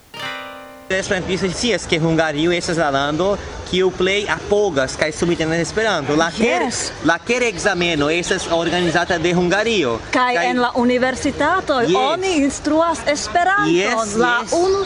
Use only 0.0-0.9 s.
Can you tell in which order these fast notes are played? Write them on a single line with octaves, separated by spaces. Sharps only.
A#4 D#5 D5 C4 B4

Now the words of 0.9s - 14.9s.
de esperantistoj scias ke Hungario estas la lando kiu plej apogas kaj subtenas Esperanto. La ker yes. la ker ekzameno estas organizata de Hungario. Kaj en la universitato yes. oni instruas Esperanton, yes, la yes. unu